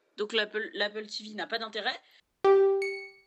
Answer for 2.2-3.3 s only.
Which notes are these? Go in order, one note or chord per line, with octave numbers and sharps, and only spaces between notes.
G4
C#7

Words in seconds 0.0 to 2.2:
donc l'Apple TV n'a pas d'intérêt,